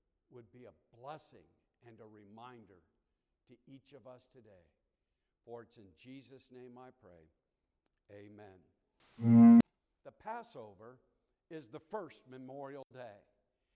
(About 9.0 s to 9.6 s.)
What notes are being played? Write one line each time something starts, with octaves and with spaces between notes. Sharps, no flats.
A#2